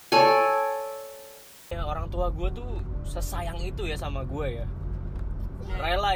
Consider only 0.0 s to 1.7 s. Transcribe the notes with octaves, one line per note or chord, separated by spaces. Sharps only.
A4 C#5 D5 G#5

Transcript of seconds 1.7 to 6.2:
ya orang tua gue tuh sesayang itu ya sama gue ya rela